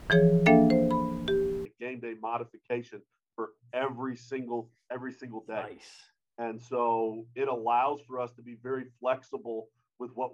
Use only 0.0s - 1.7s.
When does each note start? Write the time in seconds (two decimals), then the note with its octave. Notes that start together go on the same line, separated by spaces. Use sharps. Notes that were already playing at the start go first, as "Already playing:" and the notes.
0.10 E3 F3 G#4 C#5
0.46 A#3 D4 A4 E5 F5 G5
0.70 C5
0.91 B5
1.28 G4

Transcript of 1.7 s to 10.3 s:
a game day modification for every single every single day. Nice. And so it allows for us to be very flexible with what